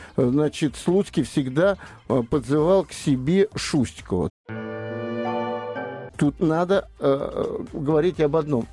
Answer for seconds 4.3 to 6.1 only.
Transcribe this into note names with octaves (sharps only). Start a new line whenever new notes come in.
A2 B4 D5
A#2
F#5 A5 C#6
C3 C#5 G#5